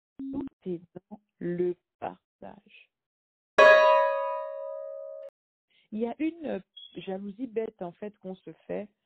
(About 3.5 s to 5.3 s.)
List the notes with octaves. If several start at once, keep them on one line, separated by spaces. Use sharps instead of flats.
C#5 D#5 B5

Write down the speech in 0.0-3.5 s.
Tout est dans le partage.